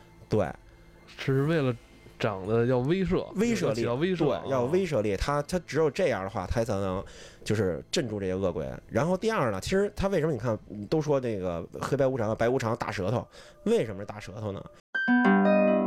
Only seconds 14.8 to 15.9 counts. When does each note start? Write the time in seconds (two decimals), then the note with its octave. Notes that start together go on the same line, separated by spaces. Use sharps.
14.95 G6
15.07 B3
15.24 G2
15.45 D#5
15.67 E4